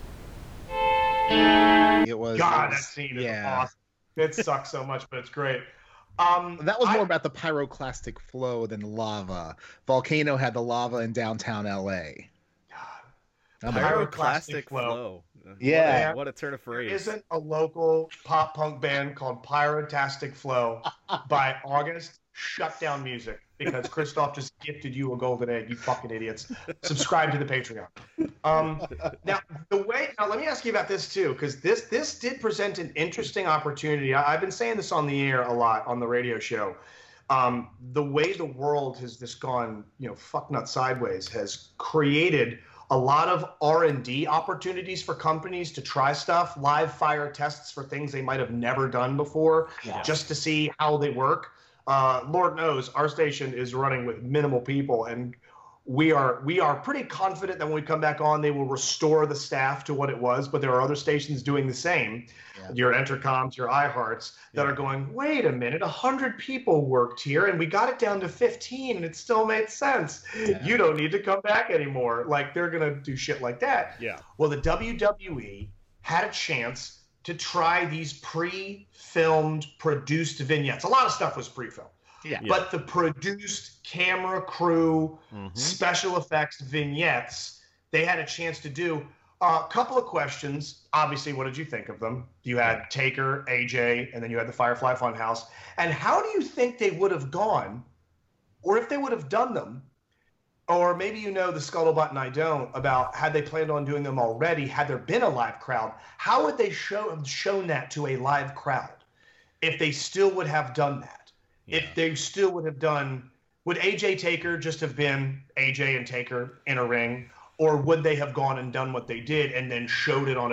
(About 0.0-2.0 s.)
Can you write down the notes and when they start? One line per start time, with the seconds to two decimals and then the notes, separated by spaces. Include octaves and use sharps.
0.71 A4 C5
1.30 A3 D#4 G#4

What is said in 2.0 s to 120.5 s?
It was. God, it that was- scene is yeah. awesome. It sucks so much, but it's great. Um, That was I- more about the pyroclastic flow than lava. Volcano had the lava in downtown LA. I'm Pyroclastic Pyroclastic flow. flow. Yeah. What a, what a turn of phrase. isn't a local pop punk band called Pyrotastic Flow by August. Shut down music because Christoph just gifted you a golden egg. You fucking idiots. Subscribe to the Patreon. Um, now the way now let me ask you about this too because this this did present an interesting opportunity. I, I've been saying this on the air a lot on the radio show. Um, the way the world has just gone, you know, fuck nut sideways has created a lot of r&d opportunities for companies to try stuff live fire tests for things they might have never done before just to see how they work uh, lord knows our station is running with minimal people and we are we are pretty confident that when we come back on they will restore the staff to what it was but there are other stations doing the same. Your Entercoms your ihearts that are going wait a minute 100 people worked here and we got it down to 15 and it still made sense. You don't need to come back anymore. Like they're gonna do shit like that. Yeah. well the wwe had a chance to try these pre-filmed produced vignettes. A lot of stuff was pre-filmed. Yeah. but the produced camera crew Mm-hmm. special effects vignettes they had a chance to do a couple of questions. Obviously what did you think of them? You had taker aj and then you had the firefly funhouse. And how do you think they would have gone or if they would have done them or maybe you know the scuttlebutt and I don't about had they planned on doing them already, had there been a live crowd, how would they show have shown that to a live crowd if they still would have done that? If they still would have done would AJ Taker just have been AJ and Taker in a ring? Or would they have gone and done what they did and then showed it on